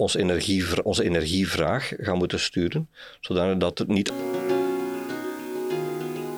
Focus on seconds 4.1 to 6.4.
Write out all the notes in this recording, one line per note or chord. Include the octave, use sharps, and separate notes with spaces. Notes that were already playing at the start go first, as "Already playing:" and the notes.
Already playing: B2 C#4
A#3
F#3
B2 C#4 F4
B2
B3
G#3
B2 D#4 F#4
B2
B3
G#3
D#3 F4 G#4
D#3
B3
G#3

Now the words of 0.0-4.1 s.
onze, energie, onze energievraag gaan moeten sturen, zodat niet